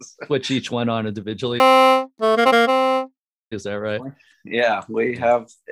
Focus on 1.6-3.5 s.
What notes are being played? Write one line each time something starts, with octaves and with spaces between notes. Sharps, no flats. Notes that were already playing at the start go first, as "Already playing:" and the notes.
Already playing: C4
A3
A#3
C4
A#3
C4